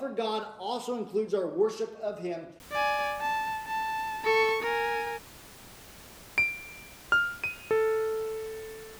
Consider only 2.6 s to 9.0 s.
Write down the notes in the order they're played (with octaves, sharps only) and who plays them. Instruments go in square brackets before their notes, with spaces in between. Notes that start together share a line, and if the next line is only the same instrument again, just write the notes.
[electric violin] D5 G#5
A5
A5
A4 C#6
A#4 G#5
[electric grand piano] D7
F6
D#7
A4